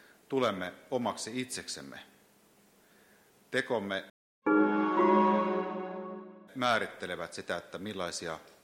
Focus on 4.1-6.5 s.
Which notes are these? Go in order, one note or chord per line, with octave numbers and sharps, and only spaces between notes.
F#3 G#3 D#4 G#4 B4 C#5
F4 F#4 C#6